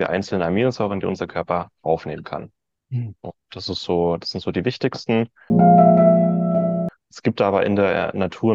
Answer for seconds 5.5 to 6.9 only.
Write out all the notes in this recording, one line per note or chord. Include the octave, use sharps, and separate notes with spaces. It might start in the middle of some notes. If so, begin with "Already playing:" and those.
Already playing: A#2 F3 G#3
F5
E5
E5
E5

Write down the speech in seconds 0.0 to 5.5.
wir einzelne Aminosäuren, die unser Körper aufnehmen kann. Mhm. Das ist so, das sind so die wichtigsten.